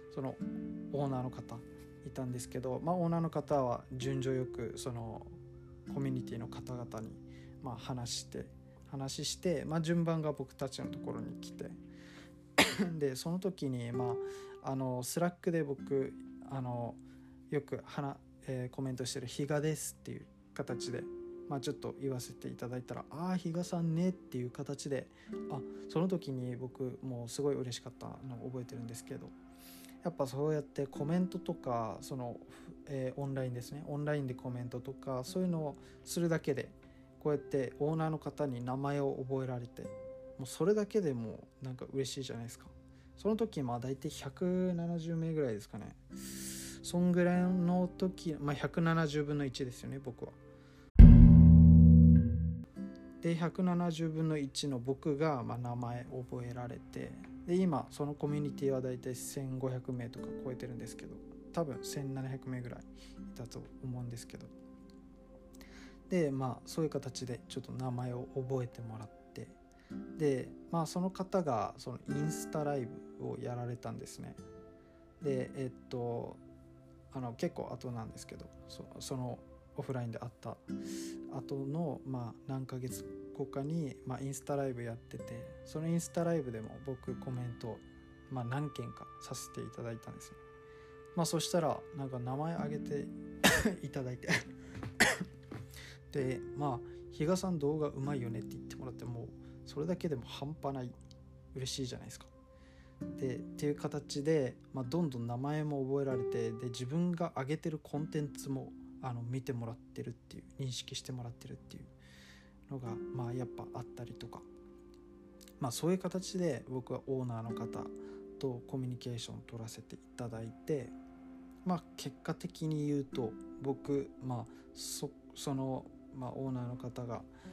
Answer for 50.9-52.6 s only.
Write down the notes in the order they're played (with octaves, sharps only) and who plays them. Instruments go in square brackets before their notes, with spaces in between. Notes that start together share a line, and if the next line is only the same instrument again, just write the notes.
[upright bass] E2 A#2